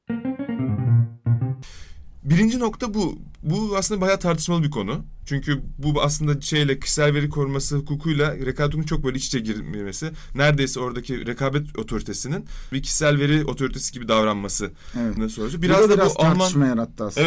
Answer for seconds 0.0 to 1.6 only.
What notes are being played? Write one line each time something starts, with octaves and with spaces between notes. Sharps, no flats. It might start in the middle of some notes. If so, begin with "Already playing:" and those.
A#3
C4
C#4
A#3
C3
G#2
C3
A#2
A#2
C3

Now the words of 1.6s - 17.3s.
Birinci nokta bu. Bu aslında bayağı tartışmalı bir konu. Çünkü bu aslında şeyle kişisel veri koruması hukukuyla rekabet hukukunun çok böyle iç içe girmesi. Neredeyse oradaki rekabet otoritesinin bir kişisel veri otoritesi gibi davranması Evet. ne sonucu. Biraz da biraz bu Alman tartışma yarattı aslında.